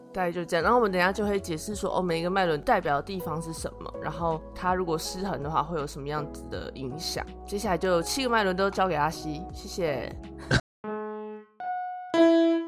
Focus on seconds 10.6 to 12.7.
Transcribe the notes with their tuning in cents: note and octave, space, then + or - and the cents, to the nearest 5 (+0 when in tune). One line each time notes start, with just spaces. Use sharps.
G#3 +45
F#5 -30
E4 +10